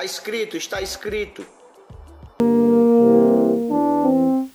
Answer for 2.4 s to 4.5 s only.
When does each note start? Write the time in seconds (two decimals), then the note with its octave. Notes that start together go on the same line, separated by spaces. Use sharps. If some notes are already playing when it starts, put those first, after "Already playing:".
Already playing: G1 G2 D3 A#3
2.98 C2 C3 E3
3.69 E2 E3 D4
4.03 C4